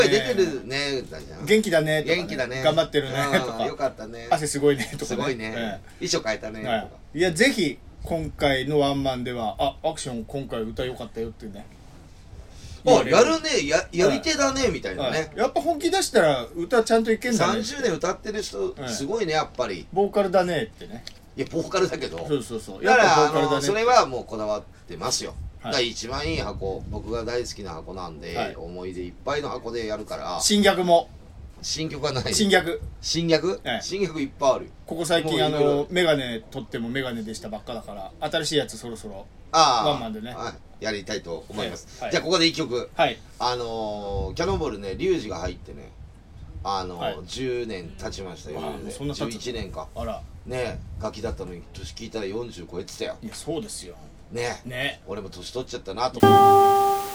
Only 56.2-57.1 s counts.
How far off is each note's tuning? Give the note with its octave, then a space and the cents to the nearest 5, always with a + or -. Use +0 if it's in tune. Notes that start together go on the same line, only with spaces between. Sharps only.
G4 +20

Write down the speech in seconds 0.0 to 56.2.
声出てるね歌じゃん。元気だねとか、元気だね。頑張ってるねうんとか。よかったね。汗すごいねとか、ね、すごいね、え衣装変えたねえとか、はい、いやぜひ今回のワンマンではあアクション今回歌良かったよってねあやるね。ややり手だねみたいなはい。ね、やっぱ本気出したら歌ちゃんといけんだね。30年歌ってる人はい。すごいねやっぱり。ボーカルだねってね。いやボーカルだけど。そうそうそう。だからあぱボーカルだねのそれはもうこだわってますよ、はい一番いい箱。僕が大好きな箱なんで、はい。思い出いっぱいの箱でやるから。新逆も。新曲はない。新逆新曲、はい新曲いっぱいある。よここ最近あのメガネ取ってもメガネでしたばっかだから新しいやつそろそろああワンマンでね。はい、やりたいと思います、はい。じゃあここで一曲。はい。あのー、キャノンボールねリュウジが入ってねあのーはい。10年経ちましたよ。あーもうそんな経つ11年かあら。ねガキだったのに年聞いたら40超えてたよ。いやそうですよ。ねね。俺も年取っちゃったなと。